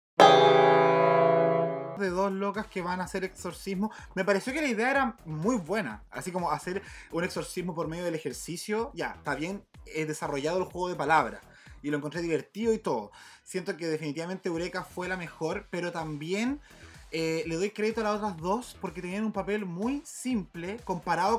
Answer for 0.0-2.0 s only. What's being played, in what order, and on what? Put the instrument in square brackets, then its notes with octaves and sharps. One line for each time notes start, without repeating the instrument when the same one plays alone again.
[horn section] C#3 E3 [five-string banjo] G4 G#4